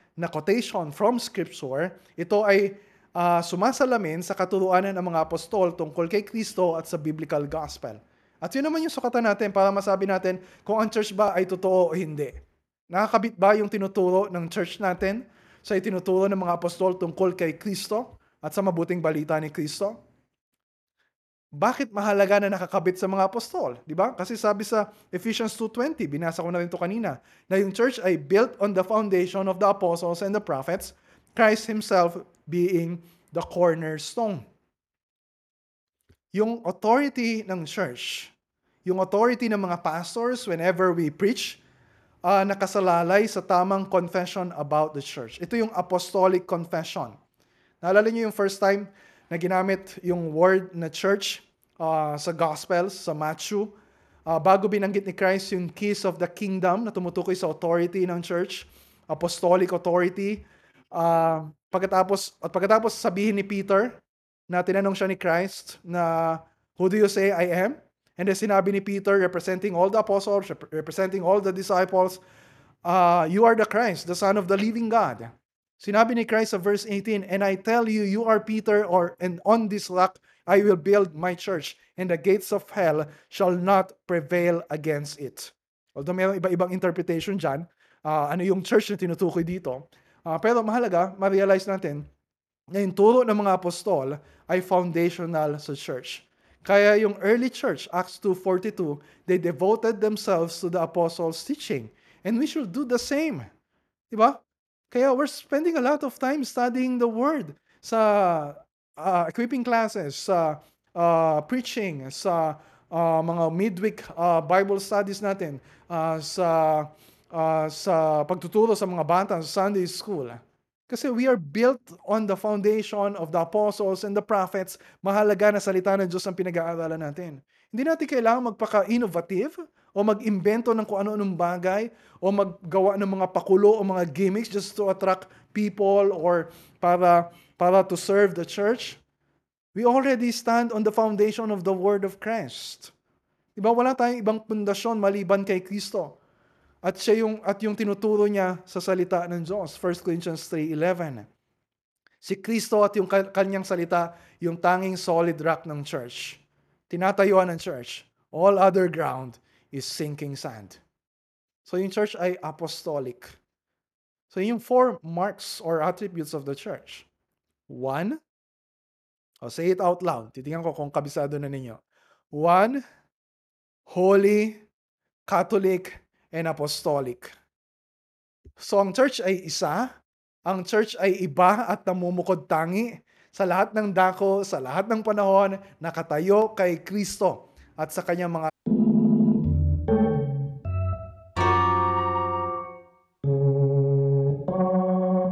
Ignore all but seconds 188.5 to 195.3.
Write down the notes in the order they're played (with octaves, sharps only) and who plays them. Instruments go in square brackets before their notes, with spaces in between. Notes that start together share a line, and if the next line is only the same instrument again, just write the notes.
[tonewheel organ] D#3 F3 G#3 A3 B3
E2 D3
D#3 G#3 A3 A4 C#5 G5
C#3
F#2 E5
[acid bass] F#2 [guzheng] F3 F#4 [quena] A#5 [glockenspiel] C#6 D6 C#7
[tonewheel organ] C#3
F#3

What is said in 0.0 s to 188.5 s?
na quotation from Scripture, ito ay uh, sumasalamin sa katuruanan ng mga apostol tungkol kay Kristo at sa biblical gospel. At yun naman yung sukatan natin para masabi natin kung ang church ba ay totoo o hindi. Nakakabit ba yung tinuturo ng church natin sa itinuturo ng mga apostol tungkol kay Kristo at sa mabuting balita ni Kristo? Bakit mahalaga na nakakabit sa mga apostol? Di ba? Kasi sabi sa Ephesians 2.20, binasa ko na rin to kanina, na yung church ay built on the foundation of the apostles and the prophets, Christ Himself being the cornerstone. Yung authority ng church, yung authority ng mga pastors whenever we preach, uh, nakasalalay sa tamang confession about the church. Ito yung apostolic confession. Naalala niyo yung first time na ginamit yung word na church uh, sa Gospels, sa Matthew, uh, bago binanggit ni Christ yung keys of the kingdom na tumutukoy sa authority ng church, apostolic authority, uh, Pagkatapos, at pagkatapos sabihin ni Peter na tinanong siya ni Christ na, Who do you say I am? And then sinabi ni Peter, representing all the apostles, representing all the disciples, uh, You are the Christ, the Son of the living God. Sinabi ni Christ sa verse 18, And I tell you, you are Peter, or and on this rock I will build my church, and the gates of hell shall not prevail against it. Although may iba-ibang interpretation dyan, uh, ano yung church na tinutukoy dito. Uh, pero mahalaga, ma-realize natin na yung turo ng mga apostol ay foundational sa church. Kaya yung early church, Acts 2.42, they devoted themselves to the apostles' teaching. And we should do the same. Diba? Kaya we're spending a lot of time studying the Word sa uh, equipping classes, sa uh, preaching, sa uh, mga midweek uh, Bible studies natin, uh, sa uh, sa pagtuturo sa mga bata sa Sunday school. Kasi we are built on the foundation of the apostles and the prophets. Mahalaga na salita ng Diyos ang pinag-aaralan natin. Hindi natin kailangan magpaka-innovative o mag-imbento ng kung ano-anong bagay o maggawa ng mga pakulo o mga gimmicks just to attract people or para para to serve the church. We already stand on the foundation of the Word of Christ. Diba? Wala tayong ibang pundasyon maliban kay Kristo. At siya yung at yung tinuturo niya sa salita ng Diyos, 1 Corinthians 3:11. Si Kristo at yung kanyang salita, yung tanging solid rock ng church. Tinatayuan ng church. All other ground is sinking sand. So yung church ay apostolic. So yung four marks or attributes of the church. One, I'll say it out loud. Titingnan ko kung kabisado na ninyo. One, holy, Catholic, and apostolic. So ang church ay isa, ang church ay iba at namumukod tangi sa lahat ng dako, sa lahat ng panahon, nakatayo kay Kristo at sa kanyang mga